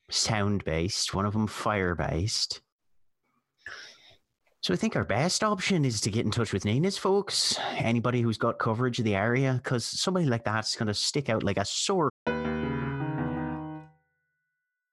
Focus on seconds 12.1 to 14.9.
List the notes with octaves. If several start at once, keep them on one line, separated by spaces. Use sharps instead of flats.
D#2 B4
D#2
C#3
C#3
D#3
E2
D#3